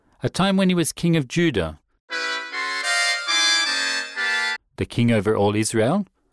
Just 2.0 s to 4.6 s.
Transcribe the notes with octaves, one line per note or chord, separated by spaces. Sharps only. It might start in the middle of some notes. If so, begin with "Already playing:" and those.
C#4 E4 G4 B4
C#4 F#4 A4 C6
C5 D5 D#5 F5
D#4 E4 G#5 C6 D6
A#3 C#4 C5 D#5 G#5 A5
A#3 G4 B4 F5 A5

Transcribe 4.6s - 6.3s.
the king over all Israel,